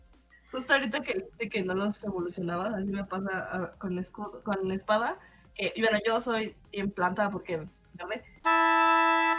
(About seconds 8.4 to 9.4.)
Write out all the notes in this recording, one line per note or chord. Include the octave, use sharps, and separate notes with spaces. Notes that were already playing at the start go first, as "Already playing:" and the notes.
E4 E5 A5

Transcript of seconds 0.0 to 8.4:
Justo ahorita que que no los evolucionabas, así me pasa ah, con, escudo, con la espada. Que, y bueno, yo soy en planta porque verde,